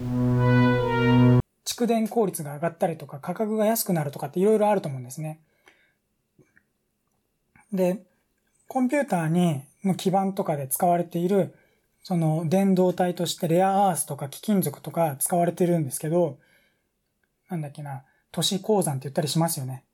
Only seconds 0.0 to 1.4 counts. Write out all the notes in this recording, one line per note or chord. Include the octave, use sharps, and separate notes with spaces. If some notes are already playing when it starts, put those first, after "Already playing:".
Already playing: B2
B4
B2 A#4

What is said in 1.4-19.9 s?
蓄電効率が上がったりとか価格が安くなるとかっていろいろあると思うんですね。で、コンピューターに、の基板とかで使われている、その電動体としてレアアースとか貴金属とか使われてるんですけど、なんだっけな、都市鉱山って言ったりしますよね。